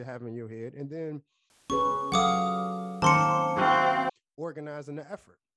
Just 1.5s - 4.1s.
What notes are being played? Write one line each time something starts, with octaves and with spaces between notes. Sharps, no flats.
C#4 G#4 B4 C#6
F#3 A4 F5 F#5 D6 D#6
D#3 A#3 C4 C#4 A5 C6 C#7
C4 E4 F#4 F5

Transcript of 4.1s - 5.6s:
organizing the effort.